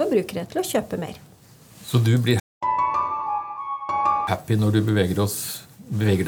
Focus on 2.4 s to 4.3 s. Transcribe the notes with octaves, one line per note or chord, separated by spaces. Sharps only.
A5 B5
C#6
D6
G#5
C#6
G#5 C#6
D6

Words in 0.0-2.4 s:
forbrukere til å kjøpe mer. Så du blir